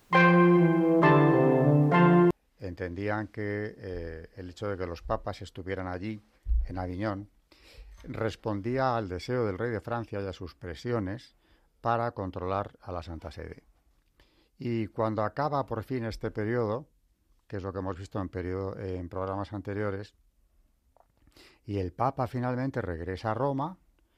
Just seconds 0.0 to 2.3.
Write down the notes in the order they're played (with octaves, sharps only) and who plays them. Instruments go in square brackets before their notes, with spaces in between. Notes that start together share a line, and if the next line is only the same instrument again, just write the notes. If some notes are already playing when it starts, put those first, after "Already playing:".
[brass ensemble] F3 [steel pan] C5 G5 C6
[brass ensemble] E3
[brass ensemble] D3 [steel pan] E4 G4 D5 A5 C6
[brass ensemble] C3
D3
[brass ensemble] F3 [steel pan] C5 F5 A5 C6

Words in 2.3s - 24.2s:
entendían que eh, el hecho de que los papas estuvieran allí, en Aviñón, respondía al deseo del rey de Francia y a sus presiones para controlar a la Santa Sede. Y cuando acaba por fin este periodo, que es lo que hemos visto en, en programas anteriores, y el Papa finalmente regresa a Roma,